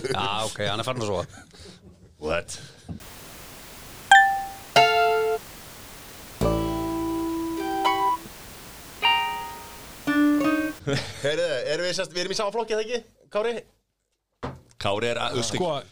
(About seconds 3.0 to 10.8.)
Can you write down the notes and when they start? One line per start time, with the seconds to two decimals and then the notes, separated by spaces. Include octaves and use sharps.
4.11 G5 A6
4.76 A4 F5
6.41 A1 E4 G4 D5
7.57 G4 G5
7.85 B5 C#6
9.02 G#4 G5 A#5
10.07 D4
10.40 D#4 C#5